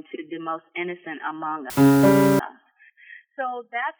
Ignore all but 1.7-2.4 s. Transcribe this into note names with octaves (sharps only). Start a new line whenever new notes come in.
C#3
G3